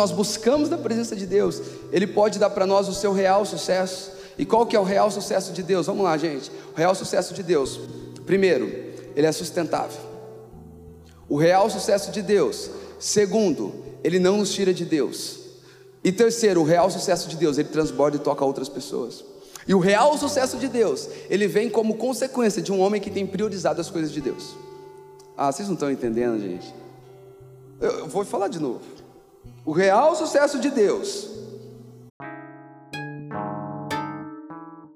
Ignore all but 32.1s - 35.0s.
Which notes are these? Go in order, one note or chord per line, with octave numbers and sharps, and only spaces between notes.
C#3 D#4 E4
D3 G#5
G#2 F#3 A3
D4 D#4 A4
E3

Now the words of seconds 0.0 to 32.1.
nós buscamos da presença de Deus, Ele pode dar para nós o seu real sucesso. E qual que é o real sucesso de Deus? Vamos lá, gente. O real sucesso de Deus. Primeiro, Ele é sustentável. O real sucesso de Deus. Segundo, Ele não nos tira de Deus. E terceiro, o real sucesso de Deus, ele transborda e toca outras pessoas. E o real sucesso de Deus, ele vem como consequência de um homem que tem priorizado as coisas de Deus. Ah, vocês não estão entendendo, gente? Eu vou falar de novo. O real sucesso de Deus,